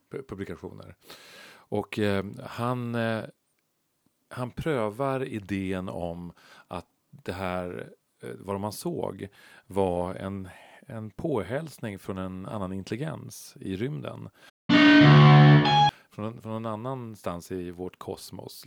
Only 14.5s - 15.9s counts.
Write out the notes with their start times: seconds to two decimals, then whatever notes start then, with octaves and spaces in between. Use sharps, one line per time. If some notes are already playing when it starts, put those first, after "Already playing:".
14.71 D4 D#5
15.01 D2
15.65 G#5